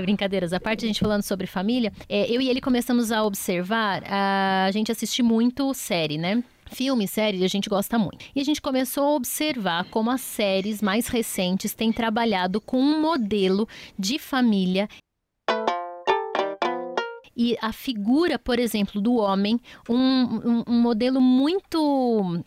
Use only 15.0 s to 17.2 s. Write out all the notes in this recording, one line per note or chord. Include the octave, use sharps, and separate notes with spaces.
A3 A4 B4
F3
G4 A4 A#5
D#3 G3
F3 B3
A#4